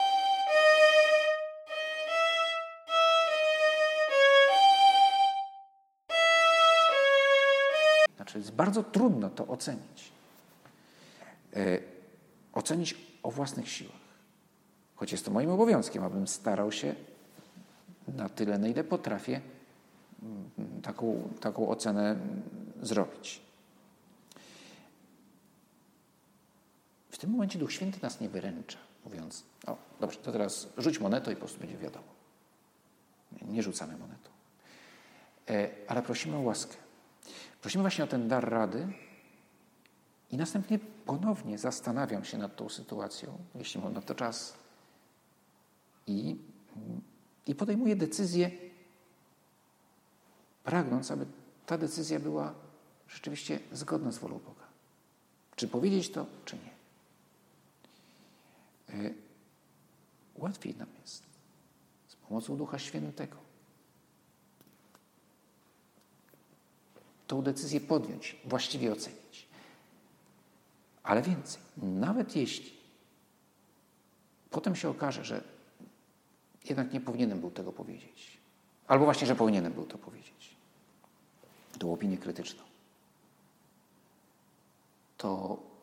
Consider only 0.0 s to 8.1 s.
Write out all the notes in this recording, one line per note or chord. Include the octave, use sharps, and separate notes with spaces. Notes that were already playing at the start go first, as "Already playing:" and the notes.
Already playing: G5
D#5
D#5
E5
E5
D#5
C#5
G5
E5
C#5
D#5